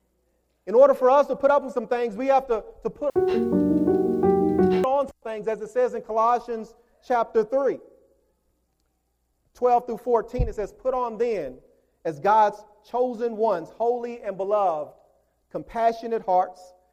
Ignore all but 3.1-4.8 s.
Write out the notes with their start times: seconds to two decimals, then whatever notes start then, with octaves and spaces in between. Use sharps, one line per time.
3.16 F#4 G4
3.34 A#3
3.51 F#3 D4
3.69 D#4
3.87 F#4 G4
4.05 A#3
4.23 F#3 G4
4.41 D#4
4.59 F#3 F#4